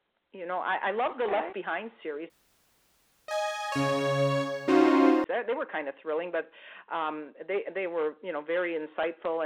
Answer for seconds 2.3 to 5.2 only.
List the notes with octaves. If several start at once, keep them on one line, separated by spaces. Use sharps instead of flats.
D#5 G#5
C#3 C#5
C#4 D#4 F4 F#4 C5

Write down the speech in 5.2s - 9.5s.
They, they were kind of thrilling, but um, they they were you know very insightful.